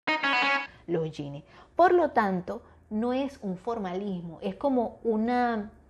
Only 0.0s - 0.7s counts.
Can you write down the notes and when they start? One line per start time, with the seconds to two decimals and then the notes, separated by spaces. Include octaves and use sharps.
0.09 D#4
0.24 C#4
0.33 B3
0.42 C#4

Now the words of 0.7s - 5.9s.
los jeans. Por lo tanto, no es un formalismo, es como una